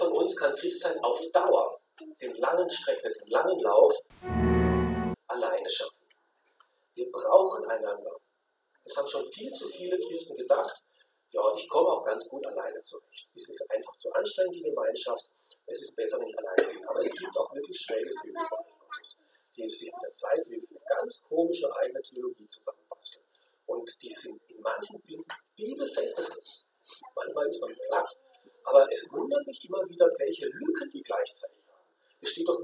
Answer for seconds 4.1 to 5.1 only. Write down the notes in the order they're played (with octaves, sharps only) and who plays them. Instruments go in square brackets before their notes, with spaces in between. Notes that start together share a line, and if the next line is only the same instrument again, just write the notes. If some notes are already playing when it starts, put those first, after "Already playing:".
[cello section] D#2 A#2 F3 A3 F#4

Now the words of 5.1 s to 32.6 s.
alleine schaffen. Wir brauchen einander. Es haben schon viel zu viele Christen gedacht, ja, ich komme auch ganz gut alleine zurecht. Es ist einfach zu anstrengend, die Gemeinschaft. Es ist besser, wenn ich alleine bin. Aber es gibt auch wirklich schräge Fühler die sich mit der Zeit wirklich eine ganz komische eigene Theologie zusammenbasteln. Und die sind in manchen bibelfest, das manchmal ist man platt, aber es wundert mich immer wieder, welche Lücken die gleichzeitig haben. Es steht doch